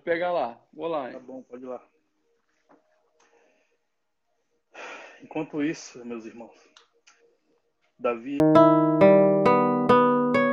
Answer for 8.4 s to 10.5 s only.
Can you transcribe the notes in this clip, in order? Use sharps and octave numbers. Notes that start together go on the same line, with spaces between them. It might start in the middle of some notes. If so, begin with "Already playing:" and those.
Already playing: D#3
E4
G3
B3
B3
C#5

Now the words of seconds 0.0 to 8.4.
pegar lá. Vou lá. Tá bom, pode ir lá. Enquanto isso, meus irmãos, Davi